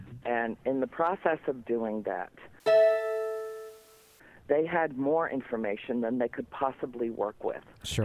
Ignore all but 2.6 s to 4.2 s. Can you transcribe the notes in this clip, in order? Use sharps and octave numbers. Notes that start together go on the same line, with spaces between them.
A4 E5